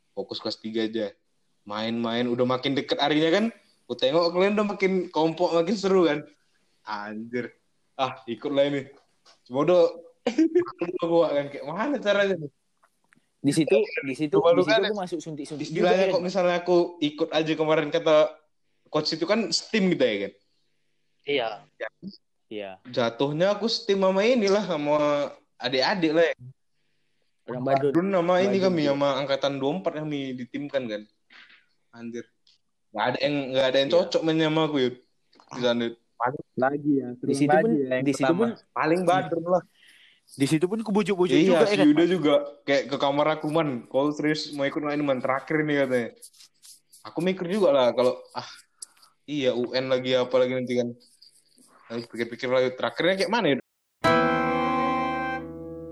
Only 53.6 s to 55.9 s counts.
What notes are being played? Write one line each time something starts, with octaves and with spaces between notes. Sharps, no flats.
D#2 E3 B3 C#4 E4 C5 G5 C6